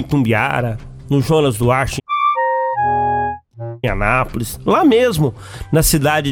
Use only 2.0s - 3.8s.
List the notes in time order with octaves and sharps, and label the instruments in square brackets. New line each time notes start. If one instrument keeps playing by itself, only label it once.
[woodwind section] C#6 D6
C5 A#5
E2 B2 G#5
A#2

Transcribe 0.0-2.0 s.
em Tumbiara, no Jonas Duarte